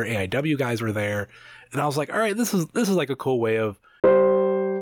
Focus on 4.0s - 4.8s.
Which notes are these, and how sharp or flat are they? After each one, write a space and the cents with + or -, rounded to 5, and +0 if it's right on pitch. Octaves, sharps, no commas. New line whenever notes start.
G3 -20 C5 +0